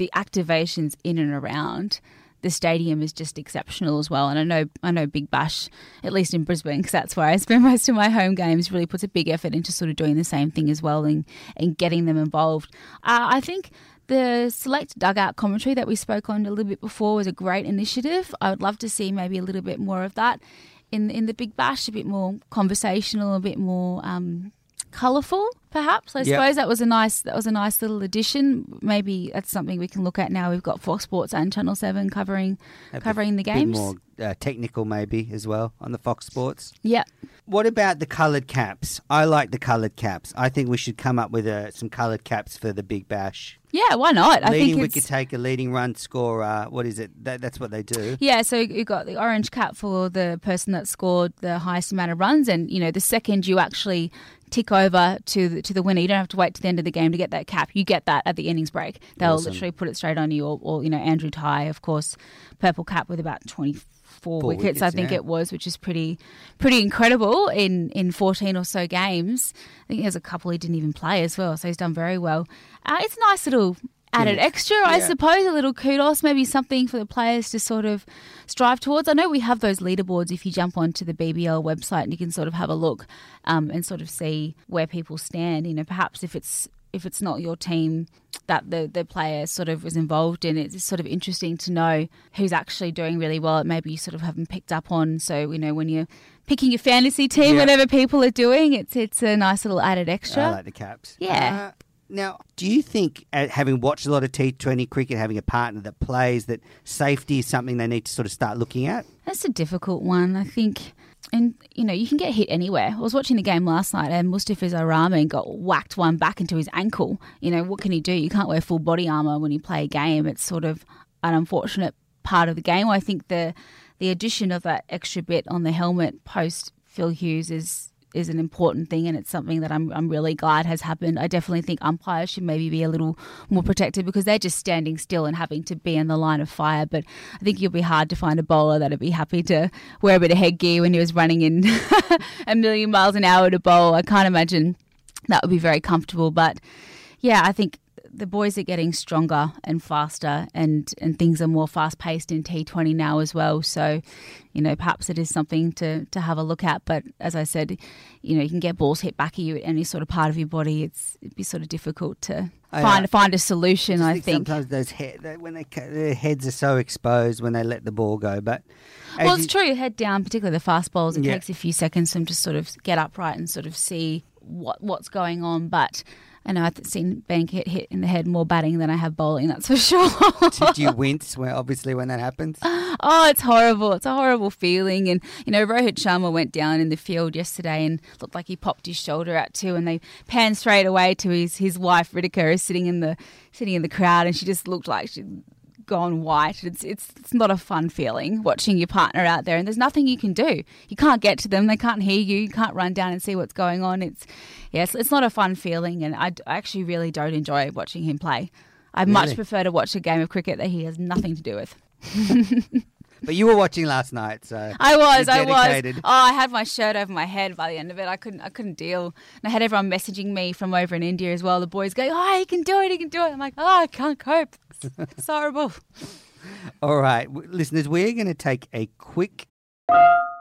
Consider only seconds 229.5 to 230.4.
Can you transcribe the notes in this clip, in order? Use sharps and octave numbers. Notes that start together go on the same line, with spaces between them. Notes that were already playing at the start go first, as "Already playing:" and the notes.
F5 D#6 F6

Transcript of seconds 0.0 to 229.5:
the activations in and around the stadium is just exceptional as well. And I know I know Big Bash, at least in Brisbane, because that's where I spend most of my home games, really puts a big effort into sort of doing the same thing as well and, and getting them involved. Uh, I think the select dugout commentary that we spoke on a little bit before was a great initiative. I would love to see maybe a little bit more of that in in the Big Bash, a bit more conversational, a bit more. Um, colourful perhaps i Yep. suppose that was a nice that was a nice little addition maybe that's something we can look at now we've got fox sports and channel 7 covering A bit- covering the bit games more uh, technical, maybe as well on the Fox Sports. yeah What about the coloured caps? I like the coloured caps. I think we should come up with uh, some coloured caps for the Big Bash. yeah why not i leading think wicket it's taker, leading run scorer. What is it? That, that's what they do. yeah, so you got the orange cap for the person that scored the highest amount of runs, and you know the second you actually tick over to the, to the winner, you don't have to wait to the end of the game to get that cap. You get that at the innings break. They'll Awesome. literally put it straight on you, or, or you know Andrew Tye, of course, purple cap with about twenty four Four wickets, I think yeah. it was, which is pretty pretty incredible in in fourteen or so games. I think there's a couple he didn't even play as well, so he's done very well. Uh, it's a nice little. Added extra, I suppose, a little kudos, maybe something for the players to sort of strive towards. I know we have those leaderboards if you jump onto the BBL website and you can sort of have a look um, and sort of see where people stand. You know, perhaps if it's if it's not your team that the the player sort of was involved in, it's sort of interesting to know who's actually doing really well. Maybe you sort of haven't picked up on. So you know when you're picking your fantasy team, Yeah. whatever people are doing, it's it's a nice little added extra. I like the caps. Yeah. Uh, now, do you think, uh, having watched a lot of T20 cricket, having a partner that plays, that safety is something they need to sort of start looking at? That's a difficult one, I think. And you know, you can get hit anywhere. I was watching the game last night, and Mustafizur Rahman got whacked one back into his ankle. You know, what can he do? You can't wear full body armor when you play a game. It's sort of an unfortunate part of the game. I think the the addition of that extra bit on the helmet post Phil Hughes is is an important thing, and it's something that I'm I'm really glad has happened. I definitely think umpires should maybe be a little more protected because they're just standing still and having to be in the line of fire. But I think you'll be hard to find a bowler that'd be happy to wear a bit of headgear when he was running in a million miles an hour to bowl. I can't imagine that would be very comfortable. But yeah, I think the boys are getting stronger and faster, and, and things are more fast paced in T20 now as well. So, you know, perhaps it is something to, to have a look at. But as I said, you know, you can get balls hit back at you at any sort of part of your body. It's it'd be sort of difficult to I, find uh, find a solution. I think, think. sometimes those head, they- when they their heads are so exposed when they let the ball go. But Well, it's you- true. Head down, particularly the fast balls, It Yeah. takes a few seconds for them to sort of get upright and sort of see what what's going on. But I know I've seen Ben get hit in the head more batting than I have bowling. That's for sure. did you wince? Well, obviously when that happens. oh, it's horrible. It's a horrible feeling. And you know, Rohit Sharma went down in the field yesterday and looked like he popped his shoulder out too. And they panned straight away to his his wife Ritika, who's sitting in the sitting in the crowd, and she just looked like she'd gone white. It's it's it's not a fun feeling watching your partner out there, and there's nothing you can do. You can't get to them. They can't hear you. You can't run down and see what's going on. It's yes, it's not a fun feeling, and I, d- I actually really don't enjoy watching him play. I much prefer to watch a game of cricket that he has nothing to do with. But you were watching last night, so I was, I was. Oh, I had my shirt over my head by the end of it. I couldn't, I couldn't deal. And I had everyone messaging me from over in India as well. The boys going, "Oh, he can do it, he can do it." I'm like, "Oh, I can't cope. It's horrible." All right, listeners, we're going to take a quick